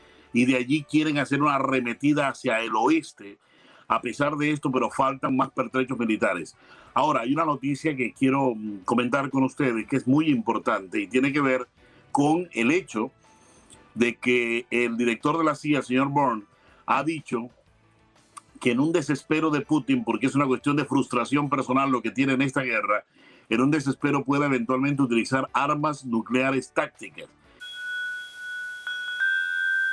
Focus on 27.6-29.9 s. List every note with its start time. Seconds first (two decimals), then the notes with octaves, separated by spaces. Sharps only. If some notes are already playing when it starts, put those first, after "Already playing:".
Already playing: F#6
28.87 F#6
29.08 F#6
29.20 G6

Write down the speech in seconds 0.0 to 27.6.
y de allí quieren hacer una arremetida hacia el oeste, a pesar de esto, pero faltan más pertrechos militares. Ahora, hay una noticia que quiero mm, comentar con ustedes que es muy importante y tiene que ver con el hecho de que el director de la CIA, señor Bourne, ha dicho que en un desespero de Putin, porque es una cuestión de frustración personal lo que tiene en esta guerra, en un desespero puede eventualmente utilizar armas nucleares tácticas.